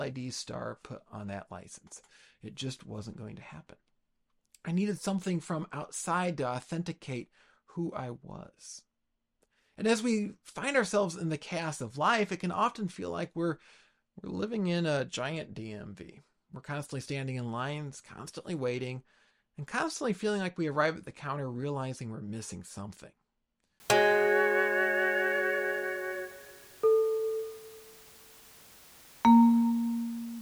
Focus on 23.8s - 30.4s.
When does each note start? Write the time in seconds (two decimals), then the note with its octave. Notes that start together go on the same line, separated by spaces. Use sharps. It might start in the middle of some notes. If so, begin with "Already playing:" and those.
23.90 G#3 F#4 C#5
26.83 A4
29.25 A#3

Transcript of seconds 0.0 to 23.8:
ID star put on that license. It just wasn't going to happen. I needed something from outside to authenticate who I was. And as we find ourselves in the chaos of life, it can often feel like we're we're living in a giant DMV. We're constantly standing in lines, constantly waiting, and constantly feeling like we arrive at the counter realizing we're missing something.